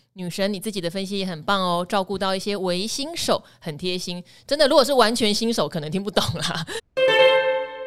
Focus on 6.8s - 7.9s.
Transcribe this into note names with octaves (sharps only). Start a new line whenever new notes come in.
C5
A4
C5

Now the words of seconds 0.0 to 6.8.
女神，你自己的分析也很棒哦，照顾到一些微新手，很贴心。真的，如果是完全新手，可能听不懂啦。